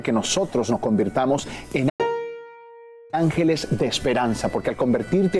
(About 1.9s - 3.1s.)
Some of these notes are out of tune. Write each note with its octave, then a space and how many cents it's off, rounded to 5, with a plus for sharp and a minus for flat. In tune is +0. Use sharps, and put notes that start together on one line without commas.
A#4 +0 A#5 +0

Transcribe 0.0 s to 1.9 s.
que nosotros nos convirtamos en